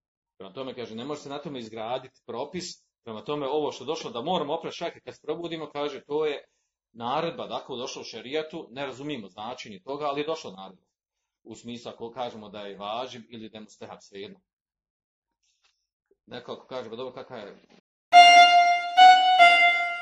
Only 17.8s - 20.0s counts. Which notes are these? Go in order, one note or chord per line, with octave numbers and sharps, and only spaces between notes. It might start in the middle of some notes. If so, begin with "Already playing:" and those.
F5
F#5
F5